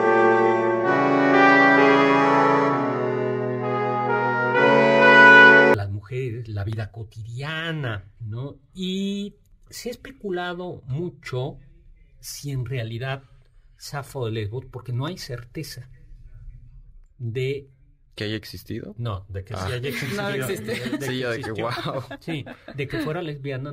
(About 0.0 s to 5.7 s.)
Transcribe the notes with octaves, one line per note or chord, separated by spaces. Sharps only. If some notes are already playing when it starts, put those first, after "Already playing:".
Already playing: A#2 F#3 A3 G4
C#3 E3 G3 F#4
G4
G#4
A4
B2 G#3
G#4
A#4
C#3 F#3 A3 B4
B4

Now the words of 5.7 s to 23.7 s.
las mujeres, la vida cotidiana, ¿no? Y se ha especulado mucho si en realidad Safo de Lesbos, porque no hay certeza de ¿Que haya existido? no, de que sí Ah. haya existido. No existe. de- de Sí, de que, wow. Sí, de que fuera lesbiana